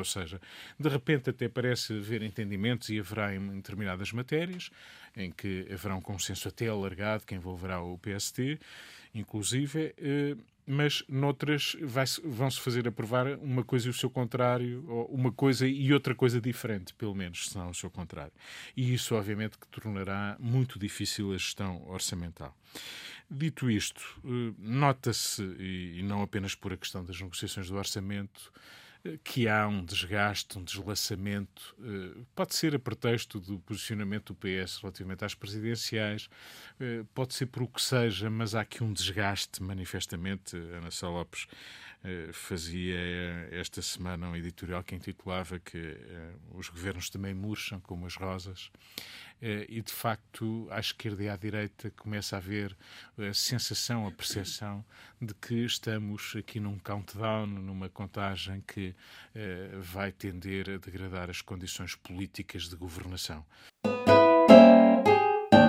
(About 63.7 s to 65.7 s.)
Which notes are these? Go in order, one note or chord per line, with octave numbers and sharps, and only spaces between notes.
B3
B3 E4 B4
G3 A#3 C#4 C5 E5
G4 G#4
D#2 D4 G5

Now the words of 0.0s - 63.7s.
Ou seja, de repente até parece haver entendimentos e haverá em determinadas matérias em que haverá um consenso até alargado que envolverá o PST, inclusive. Uh, mas noutras vão-se fazer aprovar uma coisa e o seu contrário, ou uma coisa e outra coisa diferente, pelo menos, se não o seu contrário. E isso, obviamente, que tornará muito difícil a gestão orçamental. Dito isto, eh, nota-se, e não apenas por a questão das negociações do orçamento, que há um desgaste, um deslaçamento, eh, pode ser a pretexto do posicionamento do PS relativamente às presidenciais, eh, pode ser por o que seja, mas há aqui um desgaste, manifestamente. Ana Sá Lopes eh, fazia esta semana um editorial que intitulava que os governos também murcham como as rosas. Eh, e de facto à esquerda e à direita começa a haver a sensação, a percepção de que estamos aqui num countdown, numa contagem que eh, vai tender a degradar as condições políticas de governação.